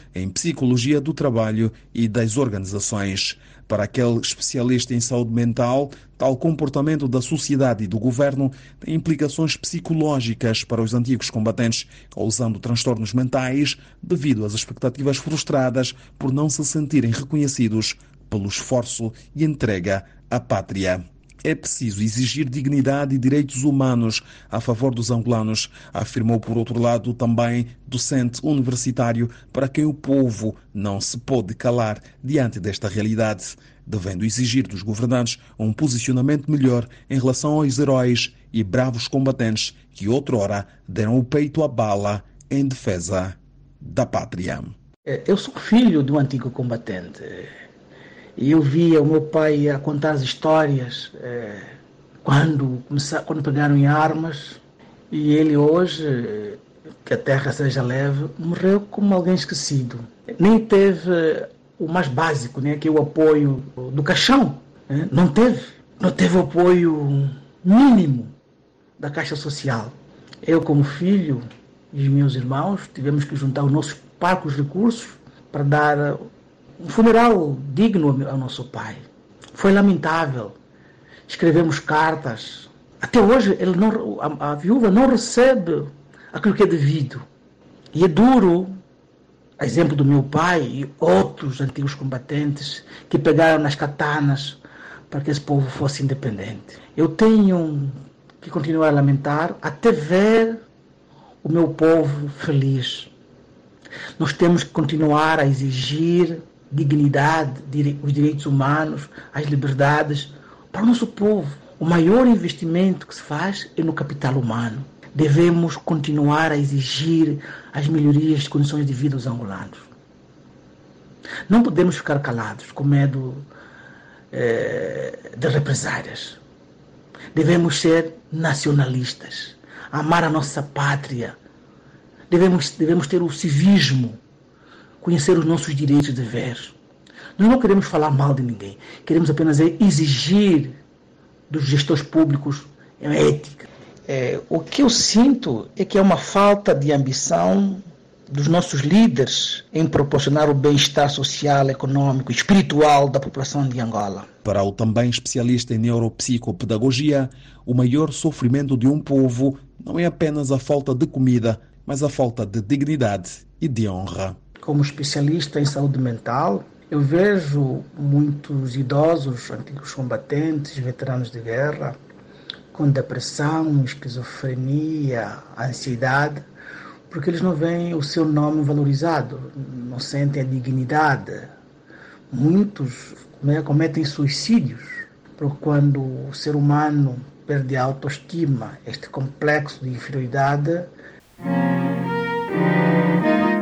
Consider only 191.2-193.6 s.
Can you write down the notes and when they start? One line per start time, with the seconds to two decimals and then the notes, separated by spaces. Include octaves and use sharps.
191.41 C3 F3 A#3 C#4
192.07 A#4
192.49 D3 F3 F#3 D#4 G4 B4
193.23 E3 G#3 A#3 D#4 F4 D#5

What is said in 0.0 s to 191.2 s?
em Psicologia do Trabalho e das Organizações. Para aquele especialista em saúde mental, tal comportamento da sociedade e do governo tem implicações psicológicas para os antigos combatentes, causando transtornos mentais devido às expectativas frustradas por não se sentirem reconhecidos pelo esforço e entrega à pátria. É preciso exigir dignidade e direitos humanos a favor dos angolanos, afirmou por outro lado também docente universitário para quem o povo não se pode calar diante desta realidade, devendo exigir dos governantes um posicionamento melhor em relação aos heróis e bravos combatentes que outrora deram o peito à bala em defesa da pátria. Eu sou filho de um antigo combatente e eu via o meu pai a contar as histórias é, quando, quando pegaram em armas. E ele hoje, que a terra seja leve, morreu como alguém esquecido. Nem teve o mais básico, né, que é o apoio do caixão. Né? Não teve. Não teve o apoio mínimo da Caixa Social. Eu, como filho, e os meus irmãos, tivemos que juntar os nossos parcos recursos para dar um funeral digno ao nosso pai. Foi lamentável. Escrevemos cartas. Até hoje ele não, a, a viúva não recebe aquilo que é devido. E é duro, a exemplo do meu pai e outros antigos combatentes que pegaram nas katanas para que esse povo fosse independente. Eu tenho que continuar a lamentar até ver o meu povo feliz. Nós temos que continuar a exigir dignidade, os direitos humanos, as liberdades para o nosso povo. O maior investimento que se faz é no capital humano. Devemos continuar a exigir as melhorias de condições de vida dos angolanos. Não podemos ficar calados com medo eh, de represárias. Devemos ser nacionalistas, amar a nossa pátria. Devemos, devemos ter o civismo conhecer os nossos direitos e deveres. Nós não queremos falar mal de ninguém, queremos apenas exigir dos gestores públicos ética. É, o que eu sinto é que é uma falta de ambição dos nossos líderes em proporcionar o bem-estar social, econômico e espiritual da população de Angola. Para o também especialista em neuropsicopedagogia, o maior sofrimento de um povo não é apenas a falta de comida, mas a falta de dignidade e de honra como especialista em saúde mental, eu vejo muitos idosos, antigos combatentes, veteranos de guerra, com depressão, esquizofrenia, ansiedade, porque eles não veem o seu nome valorizado, não sentem a dignidade. Muitos né, cometem suicídios, porque quando o ser humano perde a autoestima, este complexo de inferioridade,